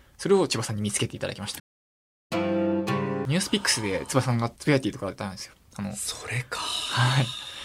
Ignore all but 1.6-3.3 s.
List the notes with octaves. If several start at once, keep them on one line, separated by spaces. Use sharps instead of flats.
G2 F3 E4
G#2 C#3 G3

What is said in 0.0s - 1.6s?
それを千葉さんに見つけていただきました。